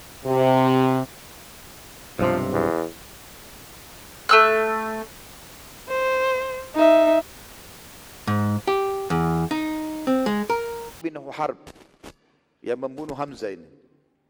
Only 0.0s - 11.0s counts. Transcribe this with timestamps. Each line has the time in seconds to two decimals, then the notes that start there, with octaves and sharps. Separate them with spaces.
0.24 C3
2.19 B1 G2 C3 F3
2.52 E2
4.29 A3 E6 F#6
5.89 C5
6.75 D#4 E5
8.27 G#2
8.67 G4
9.10 E2
9.51 D#4
10.07 C4
10.26 G#3
10.50 A#4